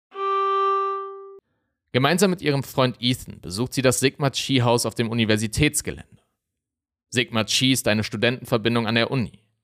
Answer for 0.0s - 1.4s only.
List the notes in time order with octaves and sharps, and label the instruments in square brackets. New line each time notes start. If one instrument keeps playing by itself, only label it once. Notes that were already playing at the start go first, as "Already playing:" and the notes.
[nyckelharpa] G4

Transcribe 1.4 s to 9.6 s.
Gemeinsam mit ihrem Freund Ethan besucht sie das Sigma Chi Haus auf dem Universitätsgelände. Sigma Chi ist eine Studentenverbindung an der Uni.